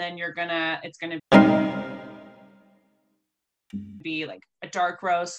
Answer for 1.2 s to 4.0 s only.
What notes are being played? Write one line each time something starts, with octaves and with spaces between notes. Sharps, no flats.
C3 G3 D#4 A#4 C6